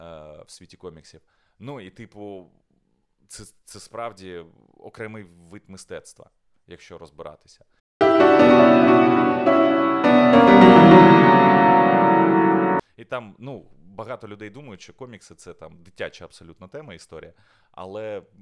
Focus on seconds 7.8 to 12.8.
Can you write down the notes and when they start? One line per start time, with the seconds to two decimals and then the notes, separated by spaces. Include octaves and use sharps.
8.01 E4 G4
8.20 D4 F#4
8.39 B3 D4
8.51 F#4
8.59 C#4 E4
8.82 E4
8.87 D4 F#4
9.16 D4 F#4
9.46 C#4 E4
10.04 B3 D4
10.33 A#3 C#4
10.47 G3 B3
10.61 F#3 A#3
10.76 E3 G3
10.91 D3 F#3